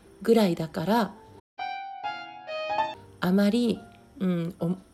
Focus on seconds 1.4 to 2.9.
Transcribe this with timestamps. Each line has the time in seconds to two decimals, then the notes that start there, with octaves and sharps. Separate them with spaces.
1.59 F#5 G5
2.04 F5 G#5
2.48 D#5
2.70 G#5
2.78 A5